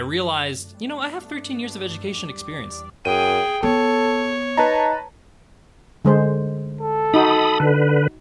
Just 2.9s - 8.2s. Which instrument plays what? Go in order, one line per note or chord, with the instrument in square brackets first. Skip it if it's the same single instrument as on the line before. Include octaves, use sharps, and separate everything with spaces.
[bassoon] F#2 [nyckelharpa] G#4 G5 [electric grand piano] D#7
[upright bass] B3 [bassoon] A4 [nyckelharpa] C#5
[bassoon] D#4 [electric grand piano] B4 A5 A#5
[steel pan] D3 G#3 C5
[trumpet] A4
[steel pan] D#4 F#4 [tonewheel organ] B5 D#6
[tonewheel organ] D3 B4